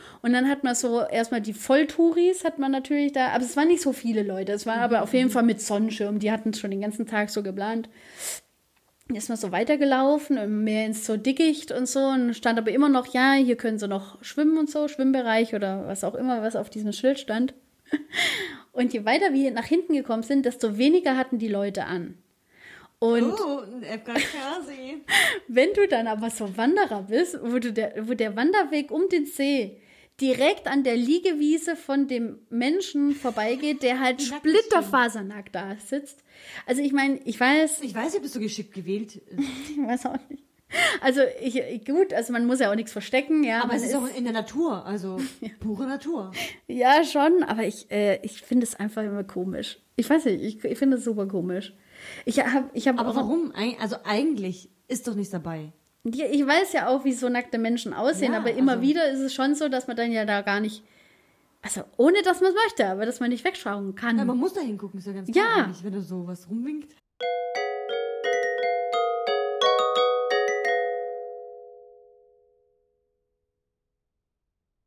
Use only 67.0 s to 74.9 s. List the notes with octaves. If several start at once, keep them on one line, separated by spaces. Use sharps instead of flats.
B4 F5
G#4 C#5 F#5 B6
A#4 C#5 F#5
G#4 B4 F5 A#6
B6
A#6
B4 F5
A#4 F5 D#6
G#4 C#5 F#5
B4 D#5 F#5 C#6
D#6
B4 F#5 D#6
G#4 C#5 F#5 A#6
B6
B4 F5 A#6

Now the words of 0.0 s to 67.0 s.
Und dann hat man so erstmal die Volltouris hat man natürlich da, aber es waren nicht so viele Leute. Es war aber auf jeden Fall mit Sonnenschirm, die hatten es schon den ganzen Tag so geplant. Man so weitergelaufen, mehr ins so Dickicht und so. Und stand aber immer noch, ja, hier können sie noch schwimmen und so, Schwimmbereich oder was auch immer, was auf diesem Schild stand. Und je weiter wir nach hinten gekommen sind, desto weniger hatten die Leute an. Und Oh, wenn du dann aber so Wanderer bist, wo, der, wo der Wanderweg um den See direkt an der Liegewiese von dem Menschen vorbeigeht, der halt Nackt splitterfasernackt da sitzt. Also ich meine, ich weiß, Ich weiß nicht, bist du geschickt gewählt. ich weiß auch nicht. Also ich, gut, also man muss ja auch nichts verstecken, ja. Aber es ist auch in der Natur, also pure Natur. Ja, schon, aber ich, äh, ich finde es einfach immer komisch. Ich weiß nicht, ich, ich finde es super komisch. Ich habe ich hab Aber warum? Also eigentlich ist doch nichts dabei. Ja, ich weiß ja auch, wie so nackte Menschen aussehen, Ja, aber immer also- wieder ist es schon so, dass man dann ja da gar nicht, also ohne dass man es möchte, aber dass man nicht wegschauen kann. Ja, man muss da hingucken, ist ja ganz Ja. klar, eigentlich, wenn du sowas rumwinkt.